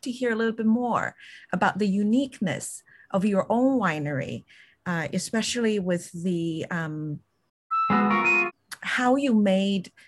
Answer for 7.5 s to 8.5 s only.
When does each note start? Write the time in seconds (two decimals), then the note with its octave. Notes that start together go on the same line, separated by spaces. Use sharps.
7.71 E6
7.90 G#3 B3 F#4
8.10 F4 A#4 C#6
8.24 F4 D#7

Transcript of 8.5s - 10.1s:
how you made